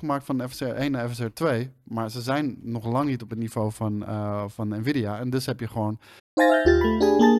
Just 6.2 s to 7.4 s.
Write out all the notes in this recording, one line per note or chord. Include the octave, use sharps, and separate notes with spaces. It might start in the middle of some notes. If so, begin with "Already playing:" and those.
D#4 C5 F5 G#5 A6 A#6
E5 F6 G6
D#2 F4 G4 A6
A3 B5
D4 G4 G#4 G#5
A#3 G#4 A5 A6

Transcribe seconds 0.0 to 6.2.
gemaakt van FSR 1 naar FSR 2. Maar ze zijn nog lang niet op het niveau van, eh, van Nvidia. En dus heb je gewoon